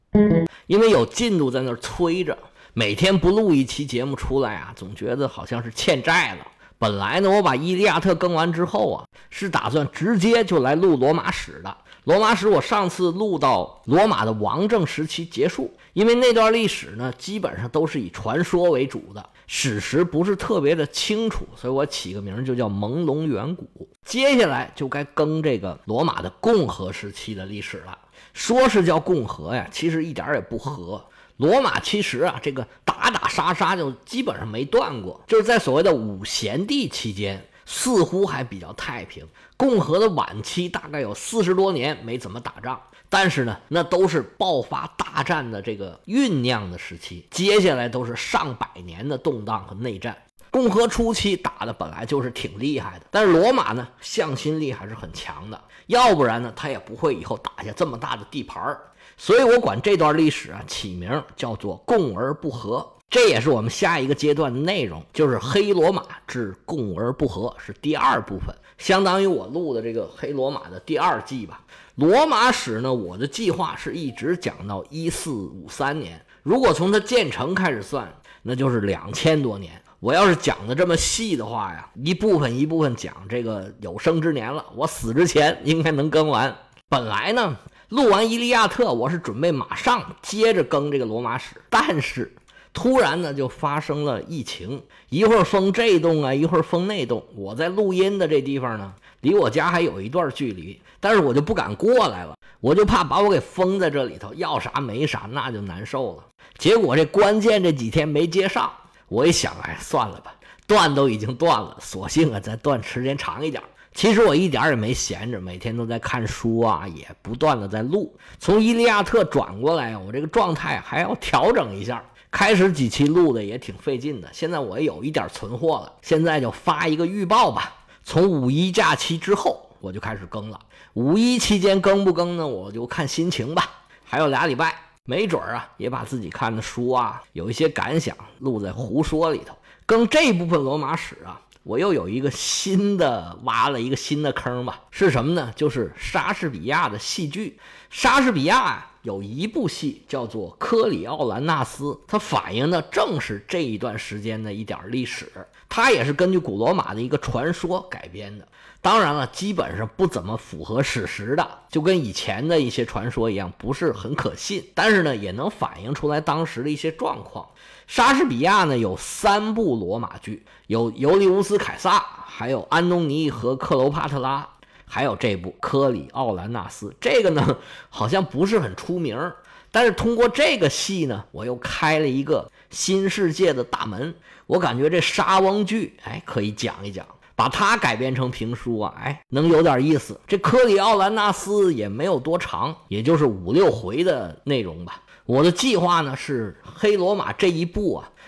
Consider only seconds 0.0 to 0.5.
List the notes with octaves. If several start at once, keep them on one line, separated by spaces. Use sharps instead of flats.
G#3
E3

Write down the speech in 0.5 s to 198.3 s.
因为有进度在那儿催着，每天不录一期节目出来啊，总觉得好像是欠债了。本来呢，我把《伊利亚特》更完之后啊，是打算直接就来录罗马史的。罗马史我上次录到罗马的王政时期结束，因为那段历史呢，基本上都是以传说为主的，史实不是特别的清楚，所以我起个名就叫朦胧远古。接下来就该更这个罗马的共和时期的历史了。说是叫共和呀，其实一点也不和。罗马其实啊，这个打打杀杀就基本上没断过，就是在所谓的五贤帝期间，似乎还比较太平。共和的晚期大概有四十多年没怎么打仗，但是呢，那都是爆发大战的这个酝酿的时期，接下来都是上百年的动荡和内战。共和初期打的本来就是挺厉害的，但是罗马呢，向心力还是很强的，要不然呢，他也不会以后打下这么大的地盘儿。所以我管这段历史啊起名叫做“共而不和”，这也是我们下一个阶段的内容，就是黑罗马至共而不和是第二部分，相当于我录的这个黑罗马的第二季吧。罗马史呢，我的计划是一直讲到一四五三年，如果从它建成开始算，那就是两千多年。我要是讲的这么细的话呀，一部分一部分讲这个有生之年了，我死之前应该能更完。本来呢。录完《伊利亚特》，我是准备马上接着更这个罗马史，但是突然呢就发生了疫情，一会儿封这栋啊，一会儿封那栋。我在录音的这地方呢，离我家还有一段距离，但是我就不敢过来了，我就怕把我给封在这里头，要啥没啥，那就难受了。结果这关键这几天没接上，我一想，哎，算了吧，断都已经断了，索性啊再断时间长一点。其实我一点也没闲着，每天都在看书啊，也不断的在录。从《伊利亚特》转过来，我这个状态还要调整一下。开始几期录的也挺费劲的，现在我有一点存货了。现在就发一个预报吧。从五一假期之后，我就开始更了。五一期间更不更呢？我就看心情吧。还有俩礼拜，没准儿啊，也把自己看的书啊，有一些感想录在胡说里头。更这部分罗马史啊。我又有一个新的挖了一个新的坑吧，是什么呢？就是莎士比亚的戏剧。莎士比亚有一部戏叫做《科里奥兰纳斯》，它反映的正是这一段时间的一点历史。它也是根据古罗马的一个传说改编的，当然了，基本上不怎么符合史实的，就跟以前的一些传说一样，不是很可信。但是呢，也能反映出来当时的一些状况。莎士比亚呢有三部罗马剧，有《尤利乌斯·凯撒》，还有《安东尼和克罗帕特拉》，还有这部《科里奥兰纳斯》。这个呢好像不是很出名，但是通过这个戏呢，我又开了一个新世界的大门。我感觉这莎翁剧，哎，可以讲一讲，把它改编成评书啊，哎，能有点意思。这《科里奥兰纳斯》也没有多长，也就是五六回的内容吧。我的计划呢是黑罗马这一部啊，